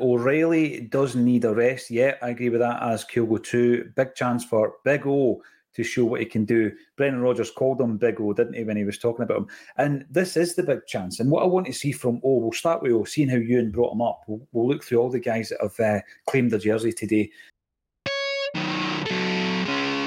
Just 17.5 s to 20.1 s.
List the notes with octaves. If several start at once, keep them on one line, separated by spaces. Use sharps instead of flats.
C#5
D#3 F#3
F#3 A4
G#3 C#4